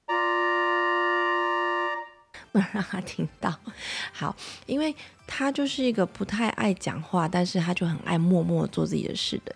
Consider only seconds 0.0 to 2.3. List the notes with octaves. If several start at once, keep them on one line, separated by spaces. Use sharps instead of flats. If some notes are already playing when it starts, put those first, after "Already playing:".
F4 D5 A#5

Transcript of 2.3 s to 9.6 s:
不能让他听到。好，因为他就是一个不太爱讲话，但是他就很爱默默做自己的事的。